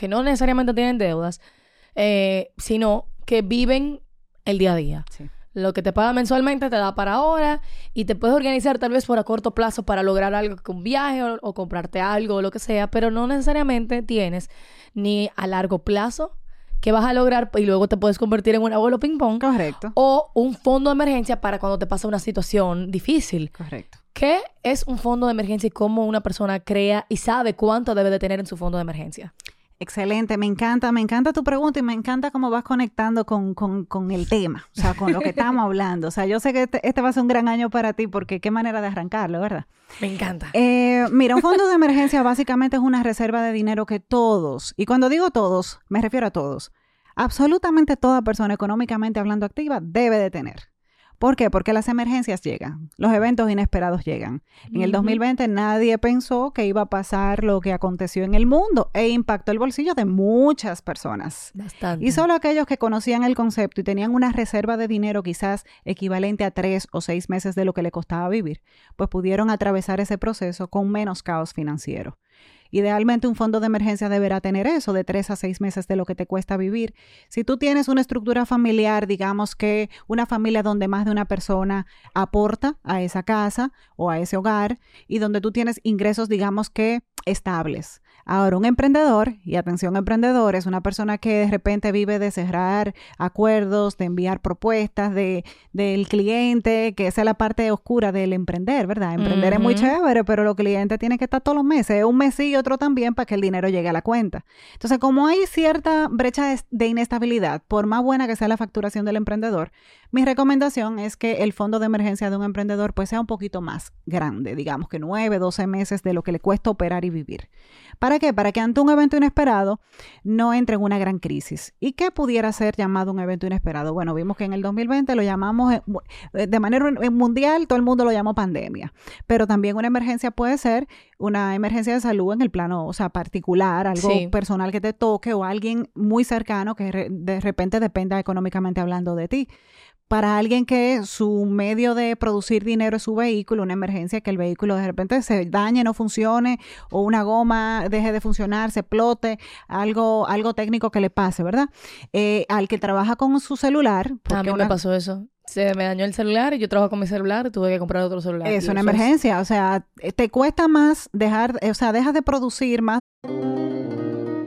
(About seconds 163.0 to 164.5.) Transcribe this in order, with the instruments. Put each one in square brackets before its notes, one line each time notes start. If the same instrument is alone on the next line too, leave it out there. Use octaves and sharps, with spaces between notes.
[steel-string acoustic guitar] C4
[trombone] C3 [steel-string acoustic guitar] D4
[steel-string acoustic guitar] C4
D#4
D4
[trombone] A#2
[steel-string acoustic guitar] D4
D#4
D4
D#4